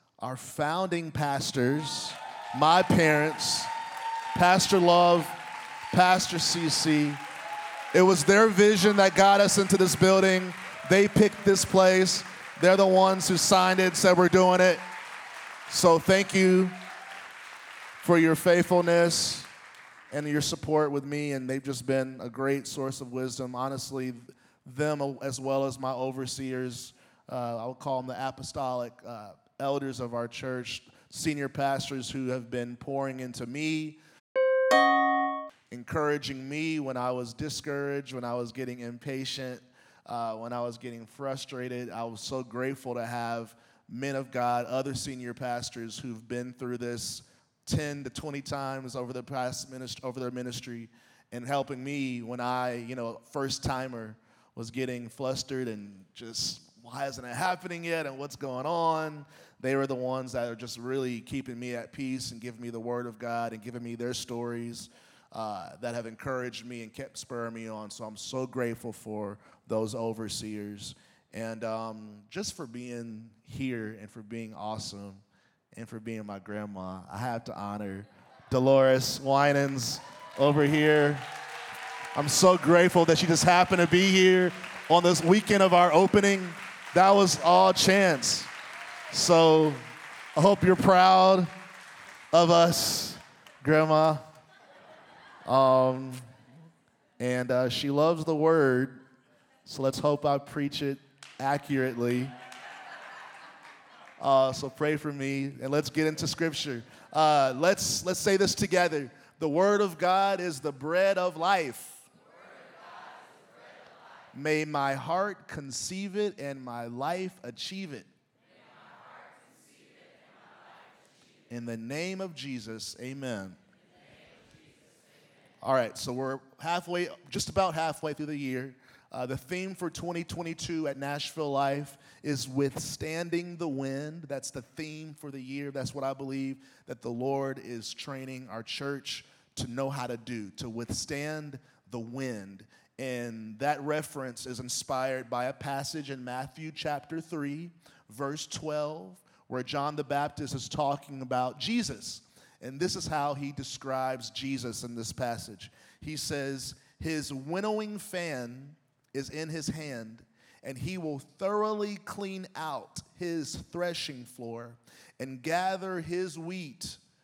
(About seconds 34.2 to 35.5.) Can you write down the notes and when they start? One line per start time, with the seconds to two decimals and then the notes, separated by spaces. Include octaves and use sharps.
34.36 C5
34.71 C#4 D#5 F#5 C#6 A#6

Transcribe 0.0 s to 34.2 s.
our founding pastors, my parents, Pastor Love, Pastor CC. It was their vision that got us into this building. They picked this place. They're the ones who signed it, said we're doing it. So thank you for your faithfulness and your support with me. And they've just been a great source of wisdom. Honestly, them as well as my overseers, uh, I would call them the apostolic uh, elders of our church, senior pastors who have been pouring into me,